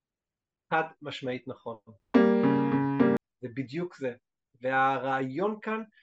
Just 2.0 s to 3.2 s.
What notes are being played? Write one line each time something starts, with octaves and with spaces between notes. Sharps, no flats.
G3 A#3
C#3
C#3
G3 A#3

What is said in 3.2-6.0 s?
זה בדיוק זה. והרעיון כאן